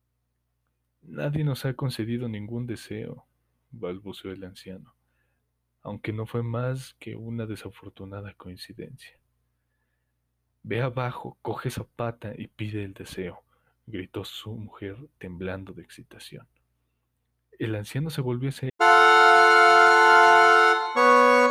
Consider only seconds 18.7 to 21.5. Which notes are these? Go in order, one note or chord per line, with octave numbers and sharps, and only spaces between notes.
F4 A4 F5 F#5 F6
B3 C#5 C#6